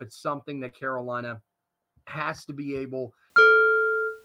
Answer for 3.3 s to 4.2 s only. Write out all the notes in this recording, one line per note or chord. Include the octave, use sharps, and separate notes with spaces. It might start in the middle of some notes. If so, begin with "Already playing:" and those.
A4 F6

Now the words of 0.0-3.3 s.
It's something that Carolina has to be able